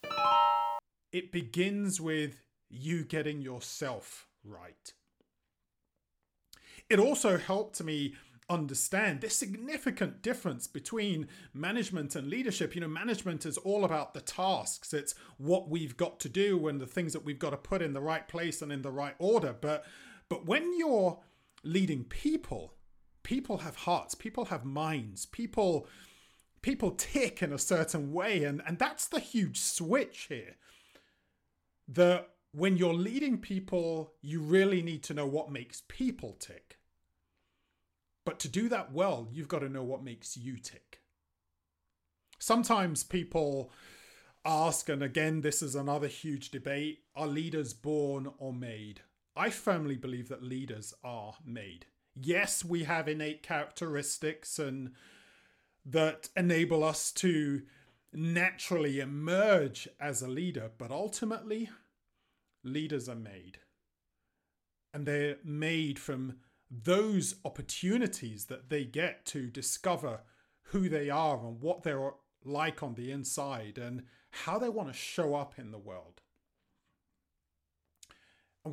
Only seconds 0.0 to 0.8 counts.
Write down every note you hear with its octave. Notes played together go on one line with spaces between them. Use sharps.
D5
E6
G#5
C6
A#5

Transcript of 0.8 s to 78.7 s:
it begins with you getting yourself right. It also helped me understand this significant difference between management and leadership. You know, management is all about the tasks, it's what we've got to do and the things that we've got to put in the right place and in the right order. But but when you're leading people, people have hearts, people have minds, people people tick in a certain way and and that's the huge switch here. The when you're leading people, you really need to know what makes people tick. But to do that well, you've got to know what makes you tick. Sometimes people ask, and again, this is another huge debate are leaders born or made? I firmly believe that leaders are made. Yes, we have innate characteristics and that enable us to naturally emerge as a leader, but ultimately, leaders are made. And they're made from those opportunities that they get to discover who they are and what they're like on the inside and how they want to show up in the world. And